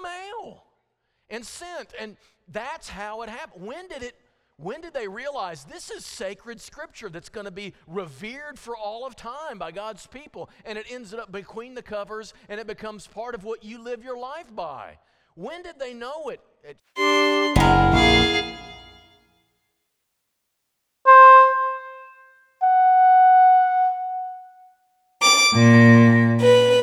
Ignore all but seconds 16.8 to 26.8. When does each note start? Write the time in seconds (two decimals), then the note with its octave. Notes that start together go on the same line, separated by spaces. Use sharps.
16.98 D4 G4 C6
17.56 F#1 G#3 B3 E4 A#4
17.93 A#1 F2 G#4 F5
21.07 C5
22.63 F#5
25.22 D6
25.54 A#2
26.41 B4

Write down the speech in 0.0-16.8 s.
mail and sent. And that's how it happened. When did it when did they realize this is sacred scripture that's going to be revered for all of time by God's people? And it ends up between the covers and it becomes part of what you live your life by. When did they know it? It